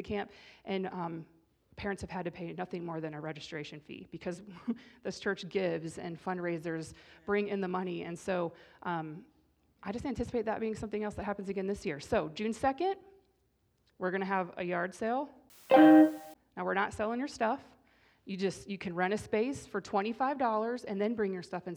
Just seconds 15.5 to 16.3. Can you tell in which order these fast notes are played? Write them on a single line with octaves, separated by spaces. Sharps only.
C5 G5 D#4 D5 D#5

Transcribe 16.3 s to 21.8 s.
Now, we're not selling your stuff. You just you can rent a space for $25 and then bring your stuff and